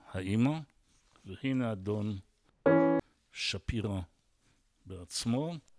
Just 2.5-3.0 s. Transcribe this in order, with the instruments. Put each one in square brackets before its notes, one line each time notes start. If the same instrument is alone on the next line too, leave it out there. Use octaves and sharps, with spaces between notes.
[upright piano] E3 C#4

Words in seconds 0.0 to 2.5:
האימא, והנה אדון